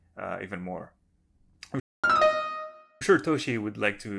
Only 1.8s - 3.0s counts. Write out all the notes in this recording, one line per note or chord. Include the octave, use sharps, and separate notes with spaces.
F6
E6
D#6
D#5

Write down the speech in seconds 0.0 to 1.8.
uh, even more? I'm